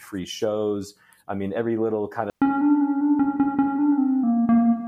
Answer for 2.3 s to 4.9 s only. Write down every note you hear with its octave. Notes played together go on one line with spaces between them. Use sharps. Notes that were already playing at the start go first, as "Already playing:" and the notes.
C#4
D4
C#4
D4
C#4
C#4
C#4
D4
C#4
C4
A#3
A#3